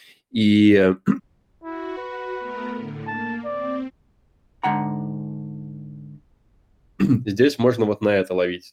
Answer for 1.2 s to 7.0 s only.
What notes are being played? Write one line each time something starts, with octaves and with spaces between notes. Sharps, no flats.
E4 F#4
B4
A3 B3 A#4
A2 D3
A#3 A5
C4 D5
G#2 D3 F#5 A#5